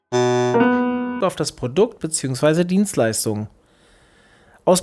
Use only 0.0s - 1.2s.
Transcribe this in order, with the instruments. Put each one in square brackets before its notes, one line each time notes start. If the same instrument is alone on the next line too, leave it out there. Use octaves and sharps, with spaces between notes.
[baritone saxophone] B2
[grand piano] A#3
B3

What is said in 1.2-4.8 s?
auf das Produkt bzw. Dienstleistung. Aus